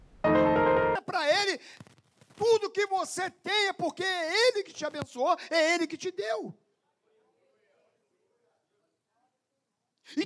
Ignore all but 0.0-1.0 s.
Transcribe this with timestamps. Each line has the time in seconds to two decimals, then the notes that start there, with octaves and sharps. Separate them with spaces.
0.24 F2 D#3 A3 D#5
0.35 C5
0.45 A4
0.56 A#4
0.66 C5
0.77 A#4